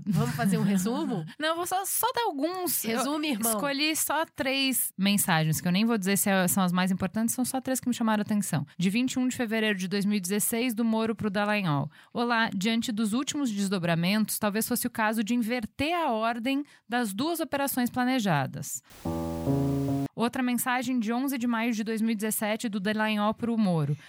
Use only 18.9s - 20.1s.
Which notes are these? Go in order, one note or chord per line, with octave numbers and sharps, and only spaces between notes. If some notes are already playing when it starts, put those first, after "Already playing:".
E2
C#3
C#3